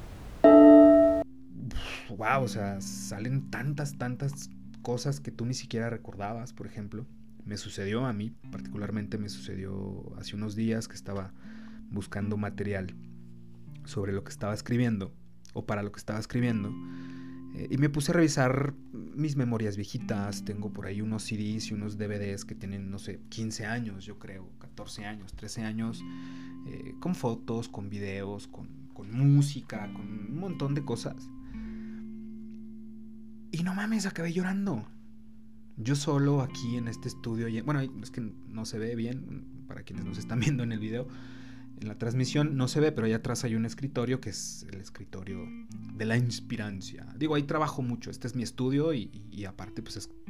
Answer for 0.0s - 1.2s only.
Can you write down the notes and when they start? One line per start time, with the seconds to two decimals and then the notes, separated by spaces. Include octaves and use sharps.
0.44 D4 A4 E5